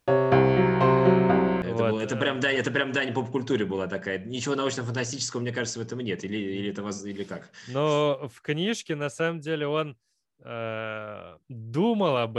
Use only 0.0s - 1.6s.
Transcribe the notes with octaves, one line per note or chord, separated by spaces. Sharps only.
C3 C#5
C2
F#3
C3 C5
F#3
C2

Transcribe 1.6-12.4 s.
Это, Вот, было, это э. прям да, это прям дань поп-культуре была такая. Ничего научно-фантастического, мне кажется, в этом нет. Или, или это или как? Но в книжке, на самом деле, он э, думал об